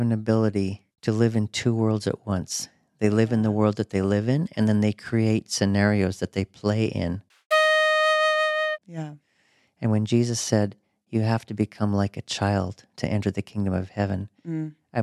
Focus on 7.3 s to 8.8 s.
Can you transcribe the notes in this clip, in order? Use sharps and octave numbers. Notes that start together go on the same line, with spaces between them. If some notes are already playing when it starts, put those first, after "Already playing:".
D#5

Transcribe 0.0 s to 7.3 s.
an ability to live in two worlds at once. They live in the world that they live in, and then they create scenarios that they play in.